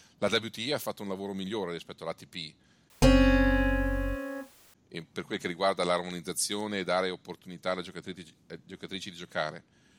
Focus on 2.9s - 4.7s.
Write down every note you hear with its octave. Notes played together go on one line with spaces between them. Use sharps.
F#1 C4 C#4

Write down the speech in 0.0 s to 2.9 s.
la WTA ha fatto un lavoro migliore rispetto all'ATP